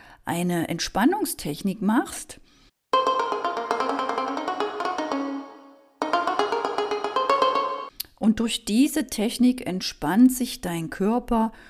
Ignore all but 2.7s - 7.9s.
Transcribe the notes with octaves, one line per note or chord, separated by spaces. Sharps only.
C5
C5
A#4
G#4
F4
A#3
A#3
C4
C#4
C4
A#3
C4
C#4
D#4
F#4
G#4
F4
F#4
D#4
C#4
D#4
F4
F#4
G#4
A#4
G#4
G#4
G#4
G#4
C5
C#5
C5
C#5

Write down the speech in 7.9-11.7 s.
Und durch diese Technik entspannt sich dein Körper,